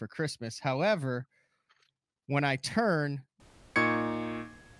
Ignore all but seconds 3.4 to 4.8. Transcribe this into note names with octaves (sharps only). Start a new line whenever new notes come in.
A#2 D#4 C#6 G#6 C#7